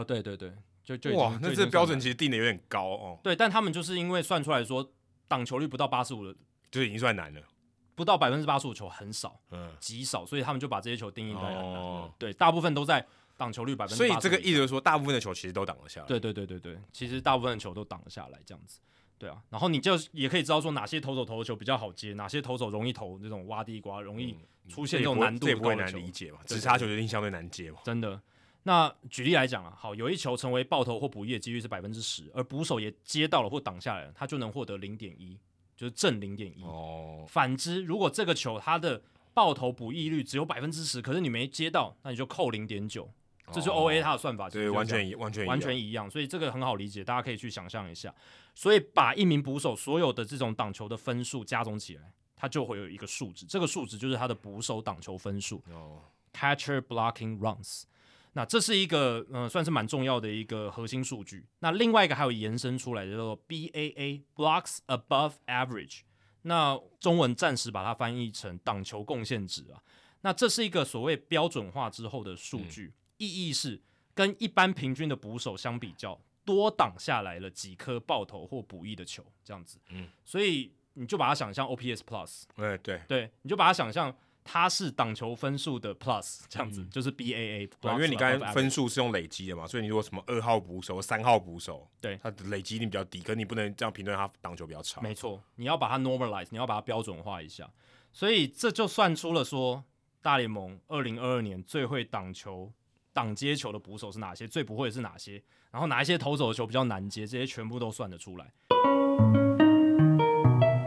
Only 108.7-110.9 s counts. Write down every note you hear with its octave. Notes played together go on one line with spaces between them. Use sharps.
B4
C#4
A2
C#4
D#4
D#3
A#4
B2
E5